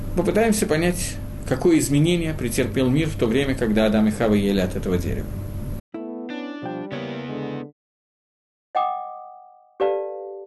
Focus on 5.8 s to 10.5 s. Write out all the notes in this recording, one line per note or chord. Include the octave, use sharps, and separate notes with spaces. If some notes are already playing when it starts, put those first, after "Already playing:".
A3 B3 E4
C#4 D4
B2 F3 G3 G5
C#3 A#3 B3 E4 B4 C#5
D3 G#3
D#5 F#5 G5 D6 D#6
G4 A4 B4 D5 F5 A5